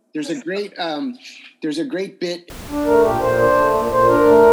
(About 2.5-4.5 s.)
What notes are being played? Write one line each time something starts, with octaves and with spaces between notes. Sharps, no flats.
D4
A3 A#4
A#2 G4
A#2 C5
D4
A3
A#2
A#2 C5
D4 A#4
A3